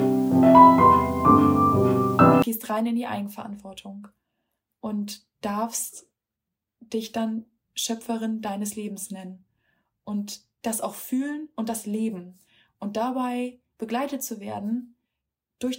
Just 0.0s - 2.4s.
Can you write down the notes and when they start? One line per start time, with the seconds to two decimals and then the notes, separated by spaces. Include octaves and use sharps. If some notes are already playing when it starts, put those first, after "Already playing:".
Already playing: C3 G3 D4
0.31 C3 F3 C4
0.43 E5
0.55 B5
0.77 E2 C3 G3 B3 C6
1.25 G2 D3 A3 C4 D6
1.72 B2 G3 C4
2.19 C3 E3 B3 D4 E6